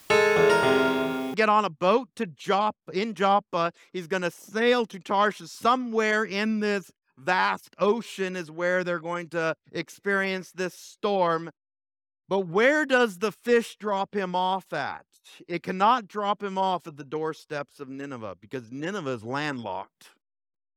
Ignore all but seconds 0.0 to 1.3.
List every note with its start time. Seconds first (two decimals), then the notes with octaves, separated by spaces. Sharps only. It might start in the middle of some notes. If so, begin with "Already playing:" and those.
0.10 G#3 A4
0.37 E2
0.50 A#4
0.63 C3